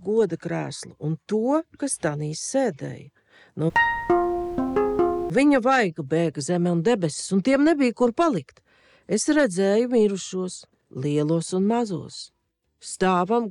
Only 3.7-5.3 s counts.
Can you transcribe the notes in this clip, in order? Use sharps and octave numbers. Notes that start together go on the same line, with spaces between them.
A#5
F4
C4
G#4
F4